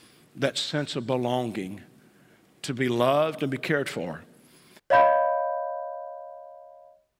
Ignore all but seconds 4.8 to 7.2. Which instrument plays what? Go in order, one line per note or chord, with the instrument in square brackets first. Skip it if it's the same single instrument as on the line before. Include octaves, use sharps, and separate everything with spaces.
[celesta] C#5 D#5 F5 B5 G6